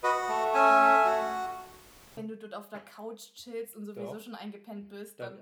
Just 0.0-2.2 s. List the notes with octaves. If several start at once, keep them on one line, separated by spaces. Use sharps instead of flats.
F#4 B4 D#5
A3
C#4 E5 G#5
A3
F#4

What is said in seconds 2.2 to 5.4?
wenn du dort auf der Couch chillst und sowieso Doch. schon eingepennt bist, Da, dann.